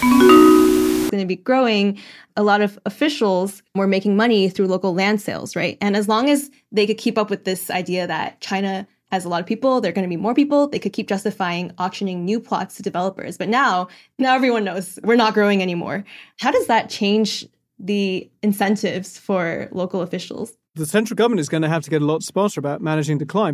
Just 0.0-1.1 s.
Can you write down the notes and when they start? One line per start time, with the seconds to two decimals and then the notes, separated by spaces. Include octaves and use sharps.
0.02 B3
0.11 C#4
0.20 F#4
0.29 D#4